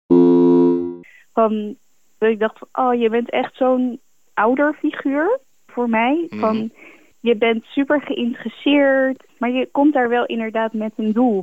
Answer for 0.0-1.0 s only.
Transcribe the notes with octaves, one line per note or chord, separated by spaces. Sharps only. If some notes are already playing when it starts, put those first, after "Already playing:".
F2